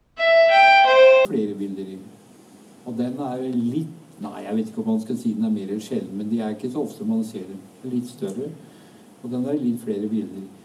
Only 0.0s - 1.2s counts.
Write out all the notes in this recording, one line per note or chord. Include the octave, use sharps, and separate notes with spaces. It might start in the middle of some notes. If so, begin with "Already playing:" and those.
E5
G5
C5